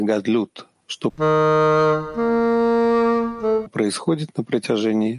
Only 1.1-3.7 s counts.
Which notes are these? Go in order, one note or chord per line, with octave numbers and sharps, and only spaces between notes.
D#3
A#3
A3